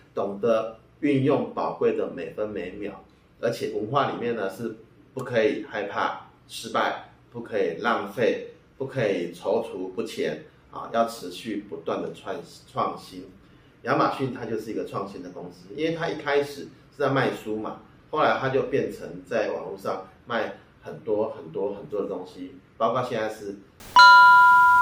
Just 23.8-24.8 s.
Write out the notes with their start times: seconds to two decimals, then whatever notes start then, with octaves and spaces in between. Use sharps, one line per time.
23.96 B5 F6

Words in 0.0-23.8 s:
懂得运用宝贵的每分每秒，而且文化里面呢是不可以害怕失败，不可以浪费，不可以踌躇不前。啊，要持续不断的创创新，亚马逊它就是一个创新的公司，因为它一开始是在卖书嘛，后来它就变成在网络上卖很多很多很多的东西，包括现在是